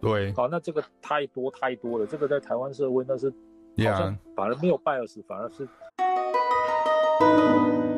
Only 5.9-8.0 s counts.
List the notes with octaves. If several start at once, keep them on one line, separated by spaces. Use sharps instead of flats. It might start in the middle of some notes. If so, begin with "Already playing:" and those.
F#4
D#5
B4
D#5
A#5
D#5
A#5
D#4 B4
D4 D#5
B3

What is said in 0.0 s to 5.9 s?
对，好，那这个太多太多了，这个在台湾社会那是好像反而没有 bias，反而是